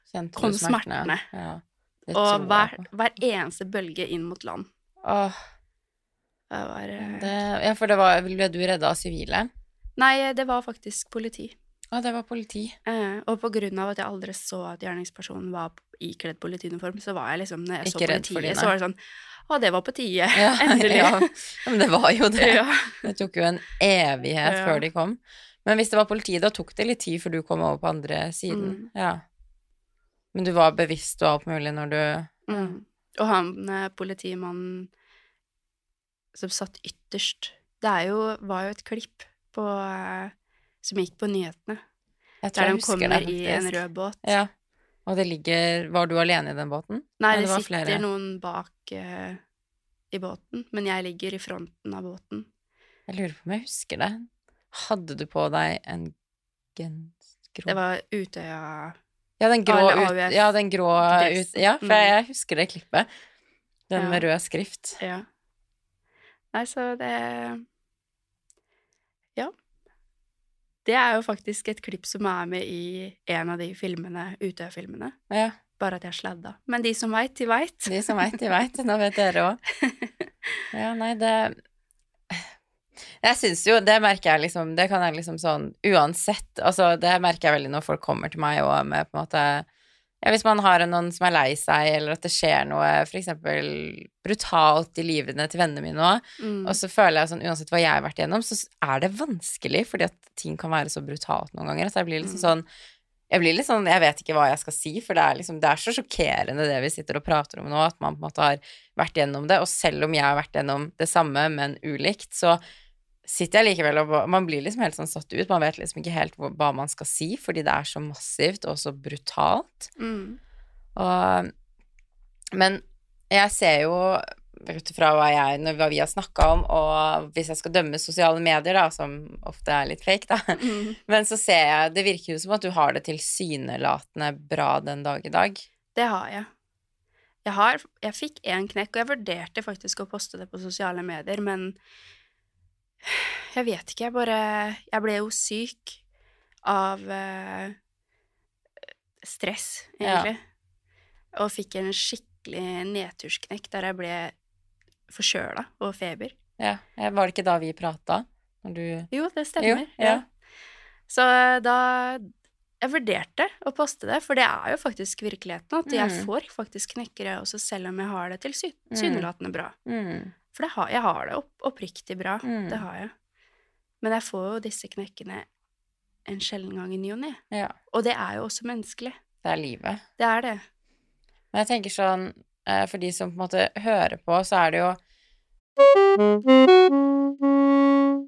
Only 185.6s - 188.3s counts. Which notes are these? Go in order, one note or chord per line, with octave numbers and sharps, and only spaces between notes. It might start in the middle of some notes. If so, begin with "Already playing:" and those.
C#5
G4
G#3
C4
F#4
C#4
C#4